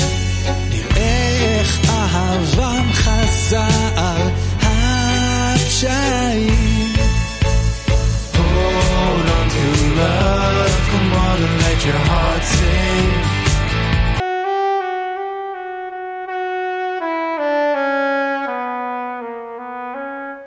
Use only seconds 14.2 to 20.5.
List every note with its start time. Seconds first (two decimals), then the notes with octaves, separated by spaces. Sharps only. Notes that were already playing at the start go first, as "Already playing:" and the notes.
Already playing: F#4
14.45 G4
14.81 F#4
15.17 G4
15.54 F#4
15.91 F#4
16.28 F#4
17.01 E4
17.38 D4
17.74 C#4
18.48 B3
19.21 A#3
19.58 B3
19.94 C#4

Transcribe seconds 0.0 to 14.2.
נראה איך אהבם חזה על הפשעים. Hold on to love, come on and let your heart sing.